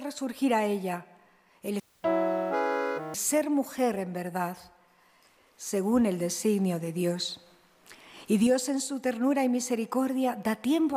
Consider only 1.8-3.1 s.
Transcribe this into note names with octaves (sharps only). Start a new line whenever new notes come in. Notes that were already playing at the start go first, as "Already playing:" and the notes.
F#3 E4
C#4 G#4 B4
D#3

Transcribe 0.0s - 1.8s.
resurgir a ella, el